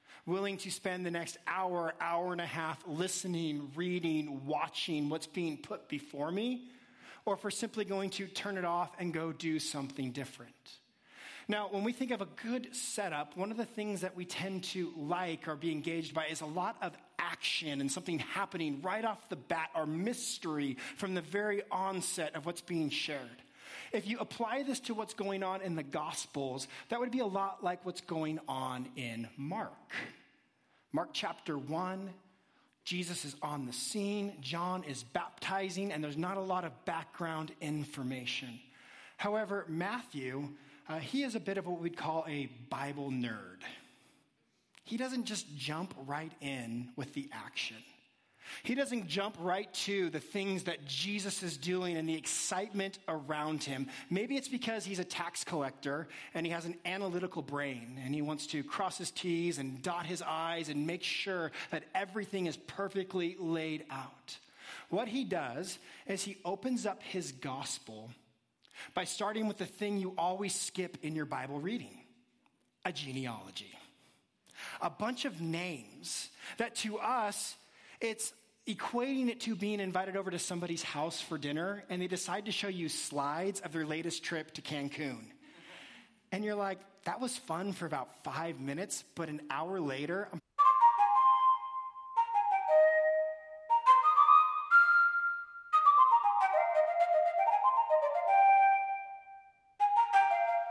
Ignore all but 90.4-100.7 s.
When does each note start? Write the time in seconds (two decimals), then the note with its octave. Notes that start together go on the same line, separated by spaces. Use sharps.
90.58 D6
90.64 C6
90.81 A#5
90.98 G#5
91.15 C6
92.16 A#5
92.34 G#5
92.51 G5
92.68 D#5
93.69 A#5
93.86 C6
94.03 D#6
94.16 D6
94.28 D#6
94.71 F6
95.73 D#6
95.85 D6
95.98 C6
96.11 A#5
96.23 G#5
96.41 G5
96.53 D#5
96.57 F5
96.75 D#5
96.87 F5
97.00 F5
97.12 D#5
97.25 F5
97.38 G5
97.46 A#5
97.51 G#5
97.63 C6
97.76 A#5
97.89 D#5
98.01 D5
98.14 F5
98.27 G5
99.80 G#5
99.96 A#5
100.13 G5
100.30 F5
100.47 F5